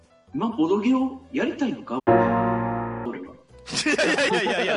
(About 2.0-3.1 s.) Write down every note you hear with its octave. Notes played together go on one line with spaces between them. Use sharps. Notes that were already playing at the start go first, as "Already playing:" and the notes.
A#1 A#2 F#3 A#3 F4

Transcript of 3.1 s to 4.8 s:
俺は。いやいやいやいや。